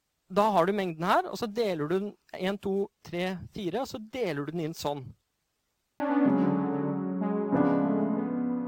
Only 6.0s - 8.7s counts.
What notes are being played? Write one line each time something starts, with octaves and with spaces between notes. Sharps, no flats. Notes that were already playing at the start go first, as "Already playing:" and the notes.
Already playing: C#4 D4
B3
C#3 F#3 G#3 C#4
D3
F#3
F#3
G#3
C#3 F3 B3 D4
A3
B3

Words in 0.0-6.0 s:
da har du mengden her, og så deler du den 1, 2, 3, 4, og så deler du den inn sånn.